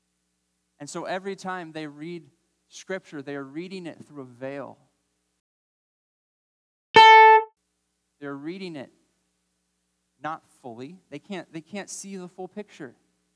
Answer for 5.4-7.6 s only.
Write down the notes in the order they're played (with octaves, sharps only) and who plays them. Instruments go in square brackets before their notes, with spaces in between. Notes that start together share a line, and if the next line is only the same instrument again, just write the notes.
[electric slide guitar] A4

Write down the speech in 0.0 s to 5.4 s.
And so every time they read Scripture, they are reading it through a veil.